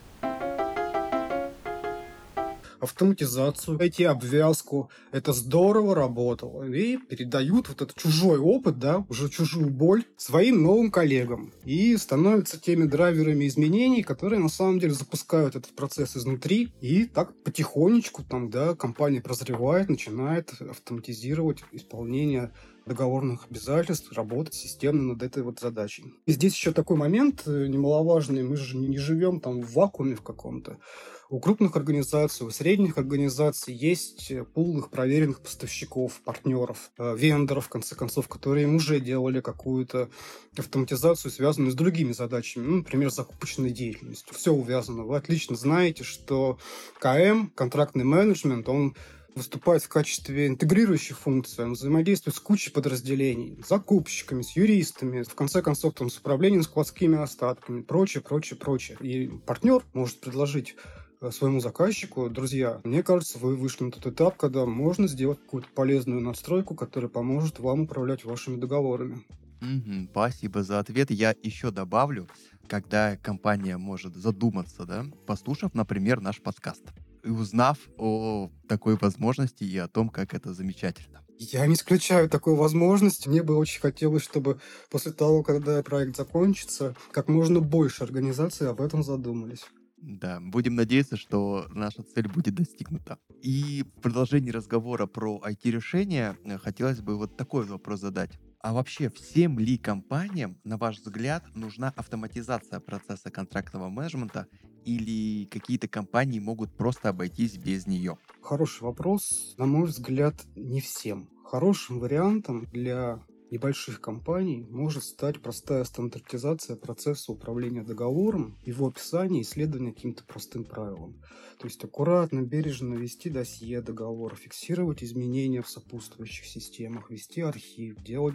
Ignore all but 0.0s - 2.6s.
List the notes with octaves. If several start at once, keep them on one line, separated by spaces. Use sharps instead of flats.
C4 E4
C#4 F4
E4 G4
F4 G#4
E4 G4
C4 E4
C#4 F4
F4 G#4
F4 G#4
E4 G4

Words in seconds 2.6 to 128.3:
автоматизацию, IT-обвязку, это здорово работало. И передают вот этот чужой опыт, да, уже чужую боль своим новым коллегам. И становятся теми драйверами изменений, которые на самом деле запускают этот процесс изнутри и так потихонечку потихонечку там, да, компания прозревает, начинает автоматизировать исполнение договорных обязательств, работать системно над этой вот задачей. И здесь еще такой момент э, немаловажный. Мы же не живем там в вакууме в каком-то. У крупных организаций, у средних организаций есть пул проверенных поставщиков, партнеров, э, вендоров, в конце концов, которые им уже делали какую-то автоматизацию, связанную с другими задачами, ну, например, закупочной деятельностью. Все увязано. Вы отлично знаете, что КМ, контрактный менеджмент, он выступает в качестве интегрирующей функции, он взаимодействует с кучей подразделений, с закупщиками, с юристами, в конце концов, там, с управлением складскими остатками, прочее, прочее, прочее. И партнер может предложить э, своему заказчику, друзья, мне кажется, вы вышли на тот этап, когда можно сделать какую-то полезную настройку, которая поможет вам управлять вашими договорами. Угу, спасибо за ответ. Я еще добавлю, когда компания может задуматься, да, послушав, например, наш подкаст узнав о такой возможности и о том, как это замечательно. Я не исключаю такой возможности. Мне бы очень хотелось, чтобы после того, когда проект закончится, как можно больше организаций об этом задумались. Да, будем надеяться, что наша цель будет достигнута. И в продолжении разговора про IT-решения э, хотелось бы вот такой вопрос задать. А вообще, всем ли компаниям, на ваш взгляд, нужна автоматизация процесса контрактного менеджмента или какие-то компании могут просто обойтись без нее? Хороший вопрос. На мой взгляд, не всем. Хорошим вариантом для небольших компаний может стать простая стандартизация процесса управления договором, его описание и исследование каким-то простым правилам. То есть аккуратно, бережно вести досье договора, фиксировать изменения в сопутствующих системах, вести архив, делать